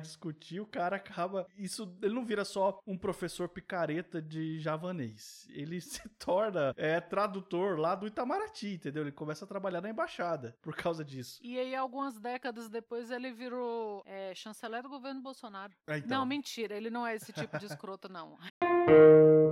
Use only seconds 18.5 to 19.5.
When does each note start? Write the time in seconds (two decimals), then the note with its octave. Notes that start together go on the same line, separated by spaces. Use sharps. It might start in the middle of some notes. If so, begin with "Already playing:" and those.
18.62 F4
18.88 D#3